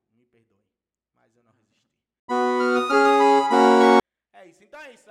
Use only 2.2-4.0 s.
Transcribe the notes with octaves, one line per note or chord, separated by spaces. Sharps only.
B3 F#4 B5
F6
D#6
C#4 G#4 F6
D#6
B5
A#3 C#4 F#4 B5
C#6